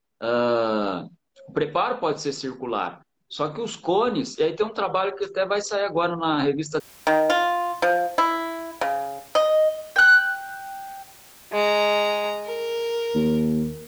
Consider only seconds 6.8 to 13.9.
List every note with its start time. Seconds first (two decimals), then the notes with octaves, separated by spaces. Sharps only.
7.07 D#3
7.30 F4
7.82 F3
8.18 E4
8.81 C#3
9.35 D#5
9.96 G5 F#6
11.53 G#3 A#5
12.45 A#4
13.15 D#2